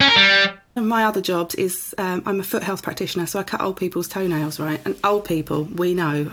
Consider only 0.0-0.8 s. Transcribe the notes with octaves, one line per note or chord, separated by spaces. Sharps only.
C#4
A#4
G3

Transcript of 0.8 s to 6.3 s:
of my other jobs is um, I'm a foot health practitioner, so I cut old people's toenails, right? And old people, we know,